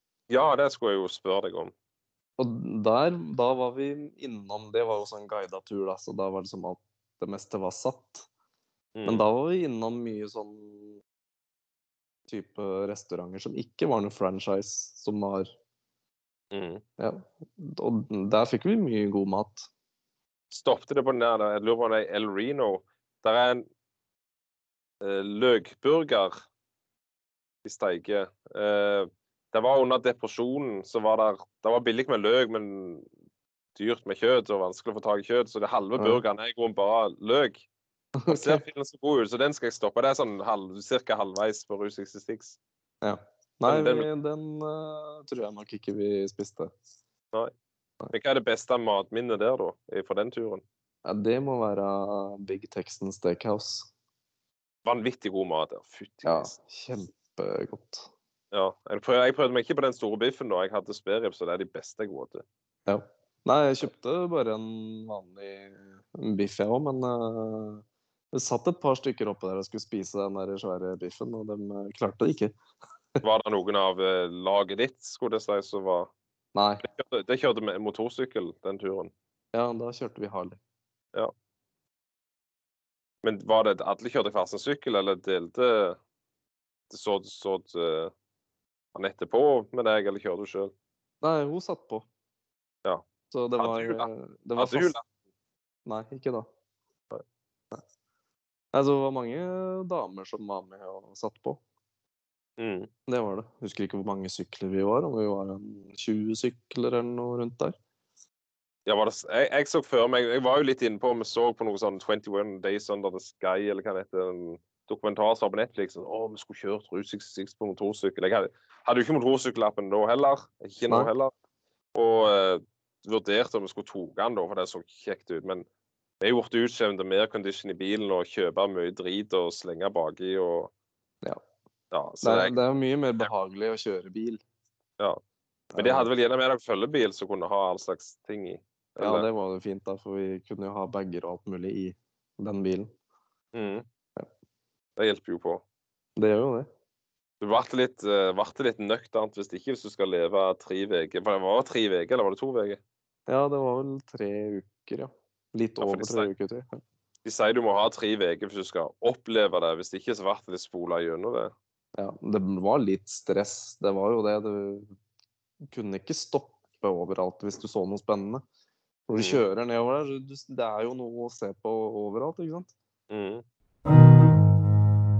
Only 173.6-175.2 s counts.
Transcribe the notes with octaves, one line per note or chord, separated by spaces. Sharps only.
B2 D#3
G#2
G#2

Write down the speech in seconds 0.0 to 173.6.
ja, det skulle jeg jo spørre deg om. Og der, da var vi innom Det var jo sånn guida tur, da, så da var det som at det meste var satt. Mm. Men da var vi innom mye sånn type restauranter som ikke var noe franchise, som var mm. Ja. Og der fikk vi mye god mat. Stoppet det på den der, jeg lurer på om det er El Reno. Der er en eh, løkburger de steiker. Eh, det var under depresjonen, så var der, det var billig med løk, men dyrt med kjøtt og vanskelig å få tak i kjøtt. Så det halve burgeren er i grunnen bare løk. Den ser filmen så god ut, så den skal jeg stoppe. Det er sånn halv, cirka halvveis på Rue 66. Ja. Nei, Den- den, den uh, tror jeg nok ikke vi spiste. Men hva er det beste matminnet der, da? Fra den turen? Ja, det må være Big Texan Steakhouse. Vanvittig god mat der. Fytti Ja, kjempegodt. Ja. Jeg, prøvde, jeg prøvde meg ikke på den store biffen da. Jeg hadde spareribs, så det er de beste jeg har til. Ja. Nei, jeg kjøpte bare en vanlig biff, jeg òg, men eh, det satt et par stykker oppe der og skulle spise den der svære biffen, og de eh, klarte det ikke. Var det noen av eh, laget ditt skulle det si, som var Nei. Det kjørte, det kjørte med motorsykkel den turen. Ja, da kjørte vi Harley. Ja. Men var det alle kjørte hver sin sykkel, eller delte det så, så uh, Anette på med deg, eller kjørte du sjøl? Nei, hun satt på. Ja. Så det var, du eh, det var Hadde du fast... Nei, ikke da. Altså, det var mange damer som var med og satt på. Mm. Det var det. Husker ikke hvor mange sykler vi var, om vi var en 20 sykler eller noe rundt der. Ja, var det, jeg, jeg så før meg Jeg var jo litt inne på Vi så på noe sånn 21 Days Under the Sky, eller hva det heter. En dokumentar som var på Netflix. Å, vi skulle kjørt Route 66 på motorsykkel. Jeg hadde, hadde jo ikke motorsykkellappen da heller. Ikke nå heller. Og uh, vurderte om vi skulle toge den da, for det så kjekt ut. Men vi er jo blitt utskjemmet med aircondition i bilen og kjøpe mye drit og slenge baki og Ja. ja Det er, jeg, det er mye mer behagelig å kjøre bil. Ja. Men de hadde vel gjerne med deg følgebil som kunne ha all slags ting i. Ja, det var jo fint, da, for vi kunne jo ha bager og alt mulig i den bilen. Mm. Ja. Det hjelper jo på. Det gjør jo det. Du ble litt, uh, ble litt nøkternt hvis ikke hvis du skal leve tre uker. For det var tre uker, eller var det to uker? Ja, det var vel tre uker, ja. Litt over ja, tre uker, til. De sier du må ha tre uker hvis du skal oppleve det. Hvis det ikke så blir det spola gjennom det. Ja, det var litt stress. Det var jo det. Du kunne ikke stoppe overalt hvis du så noe spennende. Når du Mm. kjører nedover der, det er jo noe å se på overalt, ikke sant? Mm.